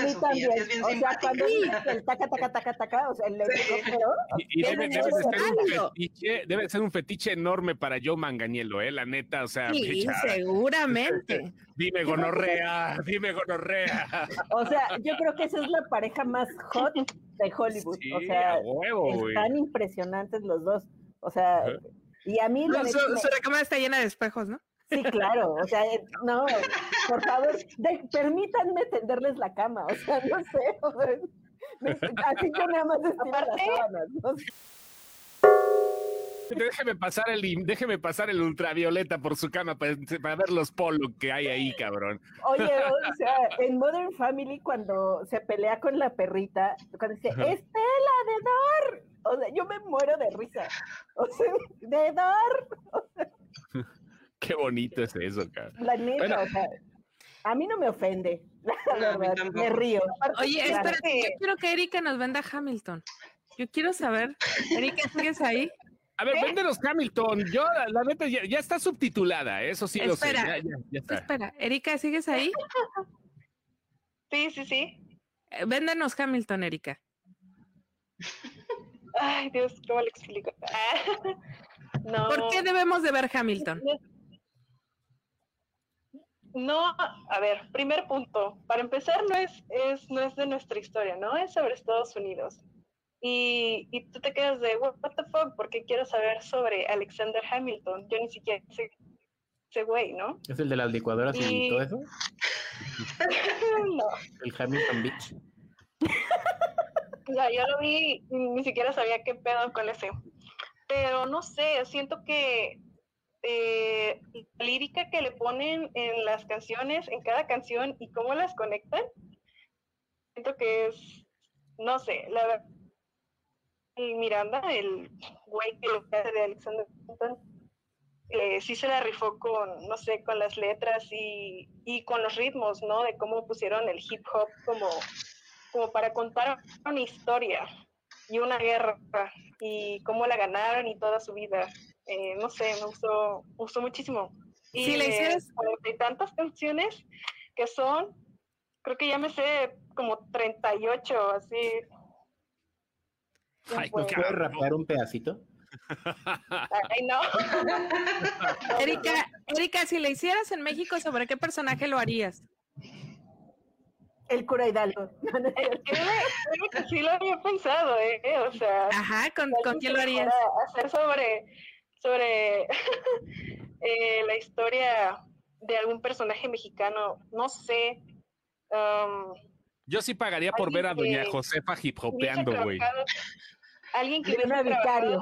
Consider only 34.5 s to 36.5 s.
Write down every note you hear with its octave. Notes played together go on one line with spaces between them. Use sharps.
G4 G#4 B4 C5 D#5 F#5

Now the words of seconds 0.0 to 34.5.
mí Sofía, sí, también. es bien O sea, simpática. cuando dice el taca, taca, taca, taca, o sea, el helicóptero, Y, y debe, debe de ser un fetiche, debe de ser un fetiche enorme para Joe Manganiello, eh, la neta, o sea, Sí, seguramente. dime gonorrea, dime gonorrea. o sea, yo creo que esa es la pareja más hot de Hollywood. Sí, o sea, huevo, están impresionantes los dos. O sea, y a mí la Su, me- su recámara está llena de espejos, ¿no? Sí, claro, o sea, eh, no, por favor, de- permítanme tenderles la cama, o sea, no sé, o sea, así yo nada más estiro las Aparte- sábanas, no sé.